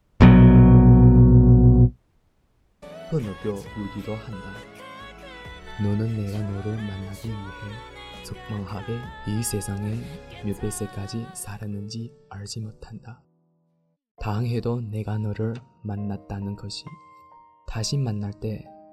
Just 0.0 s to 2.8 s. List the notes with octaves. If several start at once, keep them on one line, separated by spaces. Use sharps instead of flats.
A#1 B2 F#3